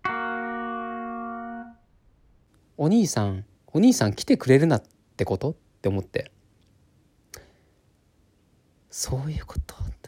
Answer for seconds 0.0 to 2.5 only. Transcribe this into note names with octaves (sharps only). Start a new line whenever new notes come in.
A#3 F#4